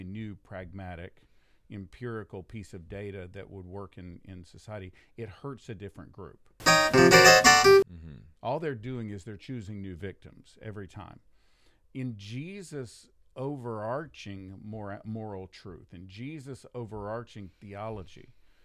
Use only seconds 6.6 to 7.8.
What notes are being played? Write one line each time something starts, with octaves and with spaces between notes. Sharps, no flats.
D#4 C#5 G5 D#6
C3 F3
C#4 F#4 A#4 C5 D5
A4 C5 C#5 D#5 F#5 A5
A4 D5 F#5 A#5 C6 C#6
G4